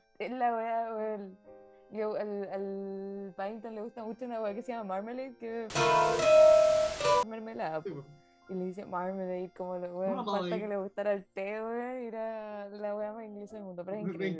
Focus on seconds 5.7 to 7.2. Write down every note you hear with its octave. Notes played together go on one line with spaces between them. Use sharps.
D#3 A3 F4 B4
D#4 E5
D4 B4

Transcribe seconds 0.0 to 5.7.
es la. Yo, al, al Paddington le gusta mucho una weá que se llama Marmalade, que es